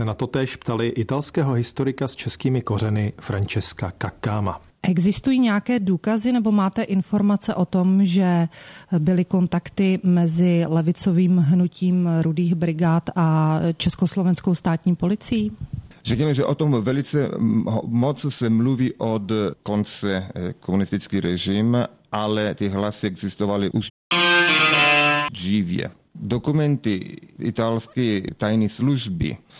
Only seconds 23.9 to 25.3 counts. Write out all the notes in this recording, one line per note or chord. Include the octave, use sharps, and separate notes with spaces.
F3
D#3
D#3
D3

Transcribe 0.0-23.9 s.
na to též ptali italského historika s českými kořeny Francesca Kakama. Existují nějaké důkazy nebo máte informace o tom, že byly kontakty mezi levicovým hnutím rudých brigád a československou státní policií? Řekněme, že o tom velice moc se mluví od konce eh, komunistický režim, ale ty hlasy existovaly už